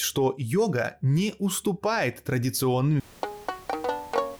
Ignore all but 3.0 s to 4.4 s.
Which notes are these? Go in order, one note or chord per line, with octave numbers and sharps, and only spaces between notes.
G#3
F#4
D#3 G5
B3 D4
A#3 C#4 C#5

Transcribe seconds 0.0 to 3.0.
что йога не уступает традиционным